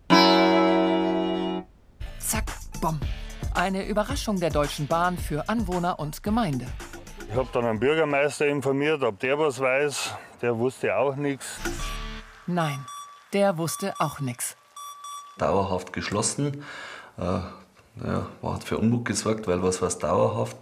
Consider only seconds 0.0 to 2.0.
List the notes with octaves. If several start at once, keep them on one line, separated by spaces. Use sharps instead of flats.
F#2 E4